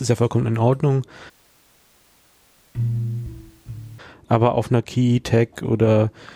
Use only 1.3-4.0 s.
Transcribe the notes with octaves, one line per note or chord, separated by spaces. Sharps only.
A#2 G#3
E4
A2 D3